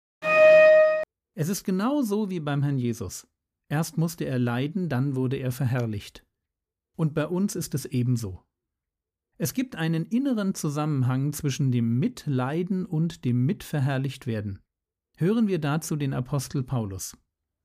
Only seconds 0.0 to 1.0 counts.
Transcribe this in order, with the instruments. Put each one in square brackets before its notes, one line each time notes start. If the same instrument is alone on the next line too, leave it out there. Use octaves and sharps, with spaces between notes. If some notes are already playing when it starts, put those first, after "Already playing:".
[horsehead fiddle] D#5